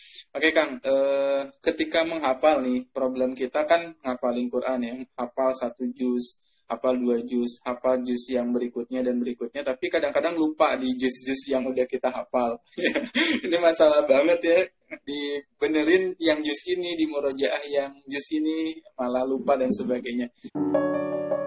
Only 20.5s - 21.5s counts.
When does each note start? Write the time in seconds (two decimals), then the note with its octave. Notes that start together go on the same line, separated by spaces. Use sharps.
20.55 F#2 D3
20.74 C#5
20.94 D5
21.12 D5
21.31 C#5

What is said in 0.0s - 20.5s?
Oke Kang, eh, ketika menghafal nih problem kita kan ngafalin Quran ya, hafal satu juz, hafal dua juz, hafal juz yang berikutnya dan berikutnya, tapi kadang-kadang lupa di juz-juz yang udah kita hafal. ini masalah banget ya, dibenerin yang juz ini, di murojaah yang juz ini malah lupa dan sebagainya.